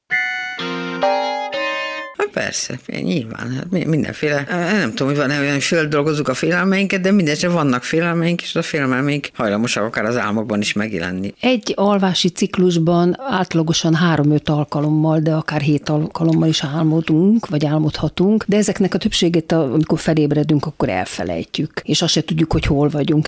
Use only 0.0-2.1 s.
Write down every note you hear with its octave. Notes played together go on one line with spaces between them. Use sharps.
F#5 A6 B6 C7
F3 C4 A#4
G#4 D5 G5 A#5
D#4 C#5 C6 A6